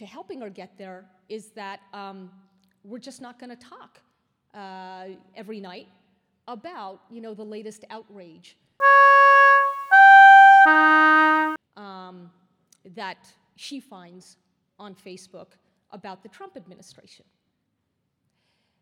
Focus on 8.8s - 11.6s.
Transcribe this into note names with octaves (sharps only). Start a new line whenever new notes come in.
C#5
G5
D#4